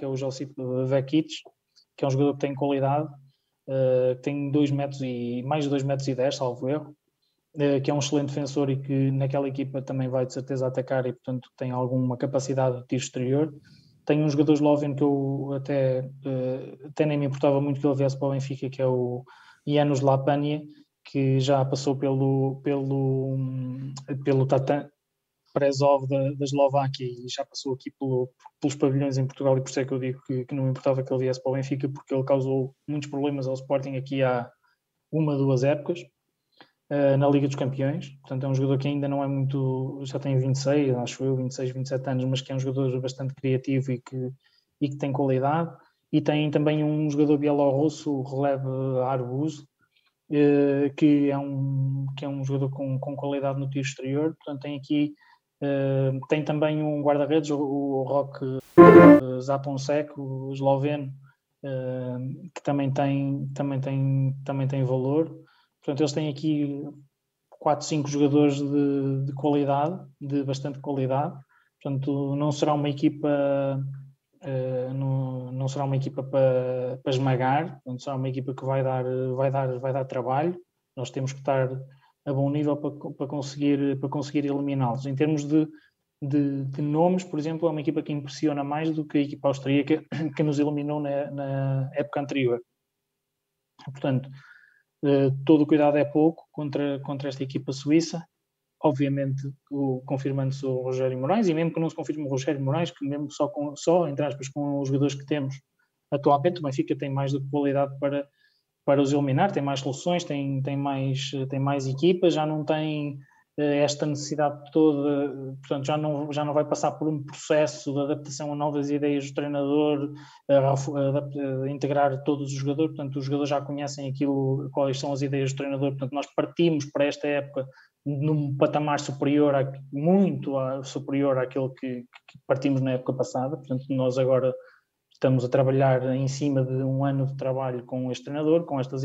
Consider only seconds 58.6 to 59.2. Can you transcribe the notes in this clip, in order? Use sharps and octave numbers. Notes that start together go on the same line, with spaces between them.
F3 F4
A3 A4
F3 F4
D4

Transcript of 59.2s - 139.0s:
Zaponsek, o esloveno, que também tem, também, tem, também tem valor. Portanto, eles têm aqui 4, 5 jogadores de, de, qualidade, de bastante qualidade. Portanto, não será uma equipa, uh, não, não, será uma equipa para, esmagar, portanto, será uma equipa que vai dar, vai dar, vai dar trabalho. Nós temos que estar a bom nível para, para conseguir, para conseguir eliminá-los. Em termos de, de, de, nomes, por exemplo, é uma equipa que impressiona mais do que a equipa austríaca que nos eliminou na, na época anterior. Portanto, todo o cuidado é pouco contra, contra esta equipa suíça. Obviamente, confirmando-se o Rogério Moraes, e mesmo que não se confirme o Rogério Moraes, que mesmo só, com, só entre aspas, com os jogadores que temos atualmente, o Benfica tem mais que qualidade para, para os eliminar, tem mais soluções, tem, tem, mais, tem mais equipas, já não tem eh, esta necessidade toda, portanto, já não, já não vai passar por um processo de adaptação a novas ideias do treinador, a integrar todos os jogadores, portanto, os jogadores já conhecem aquilo, quais são as ideias do treinador, portanto, nós partimos para esta época num patamar superior, a, muito a, superior àquele que, que partimos na época passada, portanto, nós agora estamos a trabalhar em cima de um ano de trabalho com este treinador, com estas